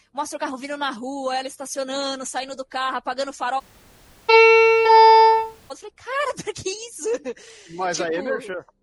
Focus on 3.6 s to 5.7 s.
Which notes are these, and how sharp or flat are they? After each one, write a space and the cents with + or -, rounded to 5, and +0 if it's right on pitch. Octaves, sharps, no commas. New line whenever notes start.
A4 +45
A4 +25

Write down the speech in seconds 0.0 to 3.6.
Mostra o carro vindo na rua, ela estacionando, saindo do carro, apagando o farol.